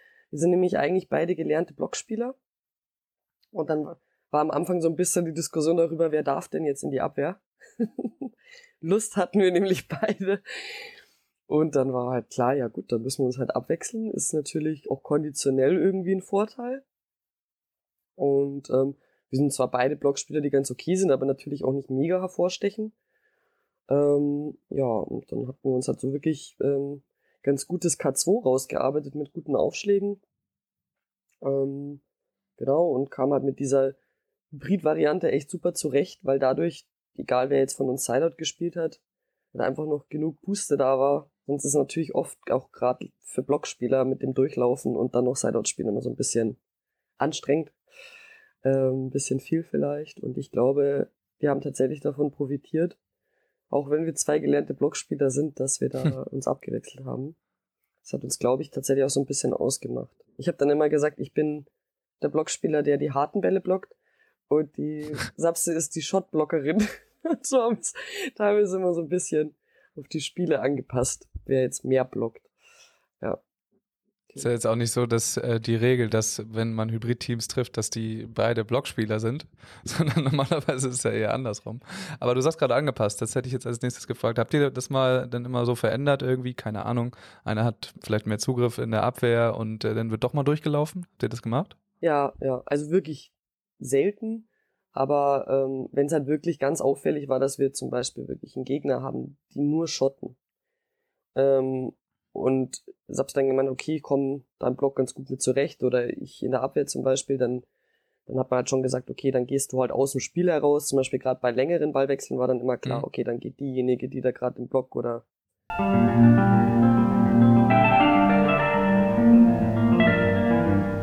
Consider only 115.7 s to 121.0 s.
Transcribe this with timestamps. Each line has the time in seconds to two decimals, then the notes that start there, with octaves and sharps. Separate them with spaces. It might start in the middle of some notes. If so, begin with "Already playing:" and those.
Already playing: F5 A5
115.79 G3
115.94 A#2
116.08 A#2
116.23 D4
116.38 G3
116.52 A#2
116.67 A#2
116.83 C4
116.97 G3
117.11 A#2
117.26 A#2
117.42 C4
117.56 G3
117.70 D3 E5 G5
117.84 D3 A5
117.92 G5
118.00 D4 D5 F5
118.15 G3
118.29 D3 A#4 D5
118.45 D3 E5
118.59 D4 A#4 D5
118.74 G3
118.88 A2
119.04 A2
119.18 A#3
119.33 F3
119.48 A2
119.62 A2
119.76 A#3
119.92 F3
120.00 E5
120.07 G2 A#4 D5
120.21 G2
120.36 A#3
120.51 E3
120.66 G2